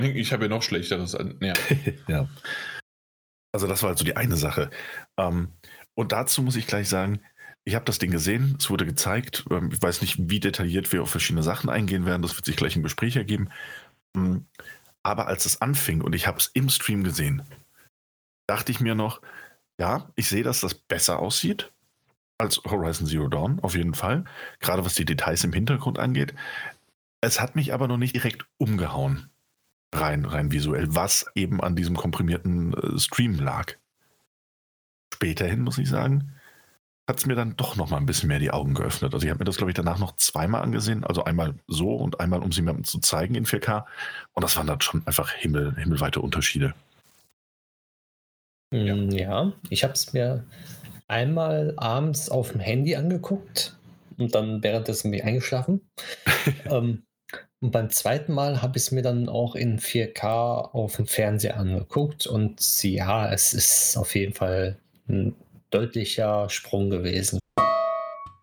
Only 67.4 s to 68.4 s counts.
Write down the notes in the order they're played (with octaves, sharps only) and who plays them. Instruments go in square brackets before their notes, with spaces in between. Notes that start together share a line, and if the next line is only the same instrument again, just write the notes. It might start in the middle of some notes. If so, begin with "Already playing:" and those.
[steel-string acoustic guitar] D#5 E5 [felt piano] C#6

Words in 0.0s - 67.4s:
Dingen, ich habe ja noch schlechteres. An, ja. ja. Also das war also die eine Sache. Ähm, und dazu muss ich gleich sagen, ich habe das Ding gesehen, es wurde gezeigt. Ähm, ich weiß nicht, wie detailliert wir auf verschiedene Sachen eingehen werden. Das wird sich gleich im Gespräch ergeben. Ähm, aber als es anfing und ich habe es im Stream gesehen, dachte ich mir noch, ja, ich sehe, dass das besser aussieht als Horizon Zero Dawn, auf jeden Fall. Gerade was die Details im Hintergrund angeht. Es hat mich aber noch nicht direkt umgehauen rein, rein visuell, was eben an diesem komprimierten äh, Stream lag. Späterhin, muss ich sagen, hat es mir dann doch noch mal ein bisschen mehr die Augen geöffnet. Also ich habe mir das, glaube ich, danach noch zweimal angesehen. Also einmal so und einmal, um sie mir zu zeigen in 4K. Und das waren dann schon einfach Himmel, himmelweite Unterschiede. Ja, mm, ja ich habe es mir einmal abends auf dem Handy angeguckt und dann währenddessen mich eingeschlafen. ähm, und beim zweiten Mal habe ich es mir dann auch in 4K auf dem Fernseher angeguckt und ja, es ist auf jeden Fall ein deutlicher Sprung gewesen